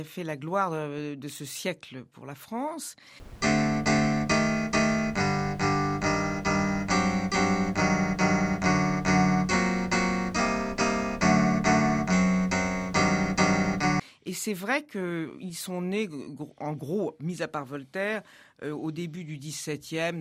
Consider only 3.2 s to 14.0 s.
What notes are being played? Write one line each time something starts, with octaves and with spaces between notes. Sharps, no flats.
D3 A3 C4 G4
D3 A3 C4 G4
D#3 A3 D#4 G4
D#3 A3 D#4 G4
G2 D3 G3
G2 D3 G3
G2 D#3 G3
G2 D#3 G3
G2 F#3 C4 G4
G2 F#3 C4 G4
G2 D#3 F#3
G2 D#3 F#3
F#2 D3 F#3
F#2 D3 F#3
A#2 F#3 C4 F#4
A#2 F#3 C4 F#4
C3 G3 A#3 D#4
C3 G3 A#3 D#4
F#2 D3 F#3 A3
F#2 D3 F#3 A3
F#2 F#3 C4
F#2 F#3 C4
G2 D#3 F#3 C4 G4
G2 D#3 F#3 C4 G4
D3 F#3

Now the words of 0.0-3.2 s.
fait la gloire euh, de ce siècle pour la France.